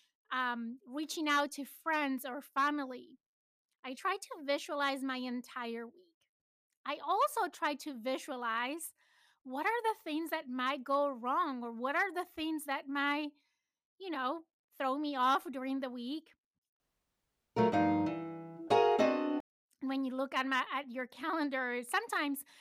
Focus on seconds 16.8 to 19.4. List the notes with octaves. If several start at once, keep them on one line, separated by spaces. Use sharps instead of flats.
F#3 A3 F4 A#4
G2 F3 D#4 F5
E3
F#4 G#4 A#4 F5 F#5 G#5
B3 C4 D4 F#4 D#5 A5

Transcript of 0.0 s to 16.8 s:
um, reaching out to friends or family. I try to visualize my entire week. I also try to visualize what are the things that might go wrong or what are the things that might you know throw me off during the week